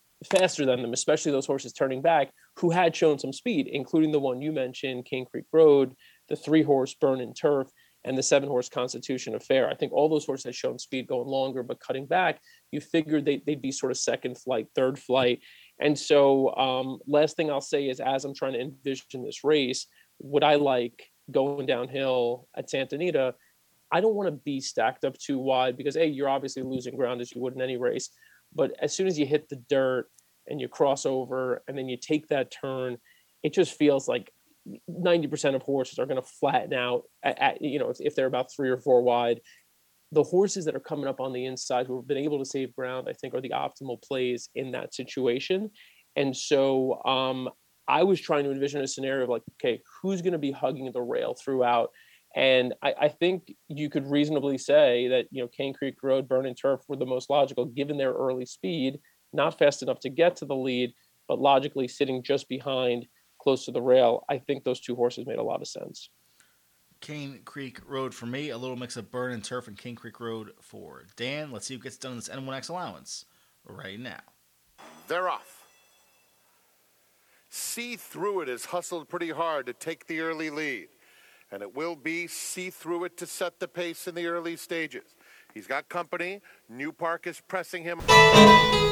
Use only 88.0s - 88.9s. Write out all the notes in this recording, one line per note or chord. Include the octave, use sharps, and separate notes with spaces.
A4 B4 D5 E5 B5
C#2 G#3 A3 E4 G5 D6
B4
G#4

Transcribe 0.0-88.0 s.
faster than them, especially those horses turning back who had shown some speed, including the one you mentioned, King Creek Road, the three horse Burn and Turf, and the seven horse Constitution Affair. I think all those horses had shown speed going longer, but cutting back, you figured they, they'd be sort of second flight, third flight. And so, um, last thing I'll say is as I'm trying to envision this race, would I like going downhill at Santa Anita? I don't want to be stacked up too wide because, A, you're obviously losing ground as you would in any race. But as soon as you hit the dirt and you cross over and then you take that turn, it just feels like 90% of horses are going to flatten out at, at, you know if, if they're about three or four wide the horses that are coming up on the inside who have been able to save ground i think are the optimal plays in that situation and so um, i was trying to envision a scenario of like okay who's going to be hugging the rail throughout and I, I think you could reasonably say that you know cane creek road burn and turf were the most logical given their early speed not fast enough to get to the lead but logically sitting just behind close to the rail, I think those two horses made a lot of sense. Cane Creek Road for me, a little mix of Burn and Turf and Cane Creek Road for Dan. Let's see who gets done in this N1X allowance right now. They're off. See Through It has hustled pretty hard to take the early lead. And it will be See Through It to set the pace in the early stages. He's got company. New Park is pressing him